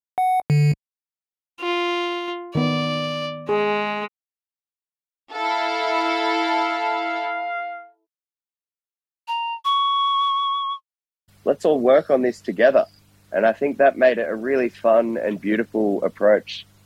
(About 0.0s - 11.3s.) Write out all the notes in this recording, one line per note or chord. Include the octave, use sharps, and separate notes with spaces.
F#5
D3
F4
D#3 B3 D5
G#3 G#4
E4 A4 F5
A#5
C#6